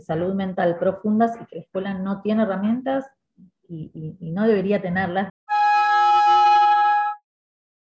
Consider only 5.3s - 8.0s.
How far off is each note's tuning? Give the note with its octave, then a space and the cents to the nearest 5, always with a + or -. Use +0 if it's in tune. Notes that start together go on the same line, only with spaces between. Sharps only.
G#5 +0 E6 -25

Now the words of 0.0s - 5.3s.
salud mental profundas y que la escuela no tiene herramientas y, y no debería tenerlas,